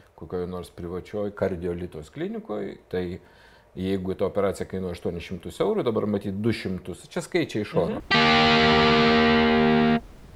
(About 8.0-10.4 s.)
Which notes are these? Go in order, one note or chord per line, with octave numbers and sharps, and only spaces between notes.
A#3 G4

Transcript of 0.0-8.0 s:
kokioje nors privačioj kardiolitos klinikoje, tai jeigu ta operacija kainuoja 800 eurų, dabar matyti 200, čia skaičiai iš oro.